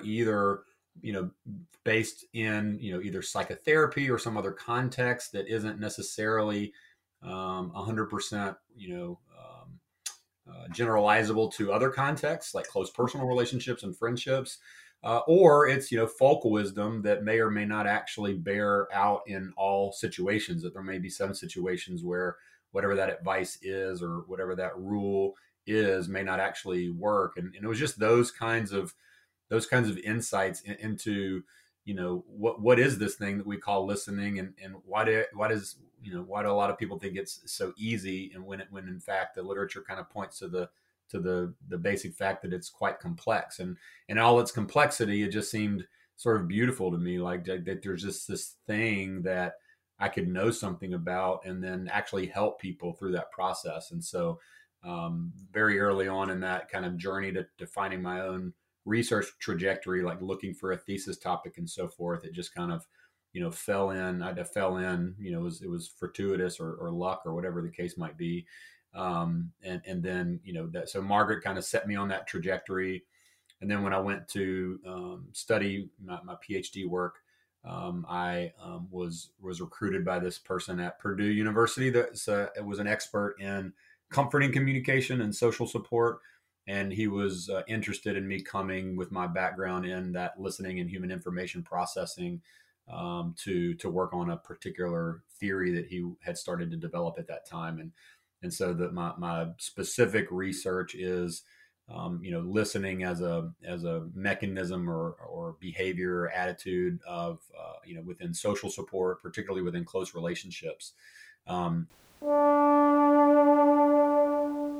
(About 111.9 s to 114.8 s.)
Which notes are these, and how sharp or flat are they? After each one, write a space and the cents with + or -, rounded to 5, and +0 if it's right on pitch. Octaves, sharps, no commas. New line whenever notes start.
D4 -15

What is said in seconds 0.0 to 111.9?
either you know based in you know either psychotherapy or some other context that isn't necessarily um, 100% you know um, uh, generalizable to other contexts like close personal relationships and friendships uh, or it's you know folk wisdom that may or may not actually bear out in all situations that there may be some situations where whatever that advice is or whatever that rule is may not actually work. And, and it was just those kinds of those kinds of insights in, into you know what what is this thing that we call listening and and why do why does you know why do a lot of people think it's so easy and when it when in fact the literature kind of points to the to the the basic fact that it's quite complex. And in all its complexity it just seemed sort of beautiful to me like that, there's just this thing that i could know something about and then actually help people through that process. And so um, very early on in that kind of journey to defining my own research trajectory like looking for a thesis topic and so forth it just kind of you know fell in i fell in you know it was, it was fortuitous or, or luck or whatever the case might be um, and and then you know that so Margaret kind of set me on that trajectory, and then when I went to um, study my, my, PhD work, um, I um, was was recruited by this person at Purdue University that uh, was an expert in comforting communication and social support, and he was uh, interested in me coming with my background in that listening and human information processing. Um, to to work on a particular theory that he had started to develop at that time, and And so that my, my specific research is, um, you know, listening as a as a mechanism or or behavior or attitude of uh, you know within social support, particularly within close relationships. Um,